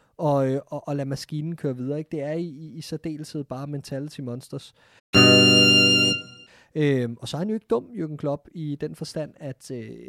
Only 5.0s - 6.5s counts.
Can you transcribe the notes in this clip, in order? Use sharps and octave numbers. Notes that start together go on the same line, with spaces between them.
G2 B2 D#5 F6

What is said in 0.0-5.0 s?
og, øh, og, og lade maskinen køre videre. Ikke? Det er i, i, i særdeleshed bare mentality monsters.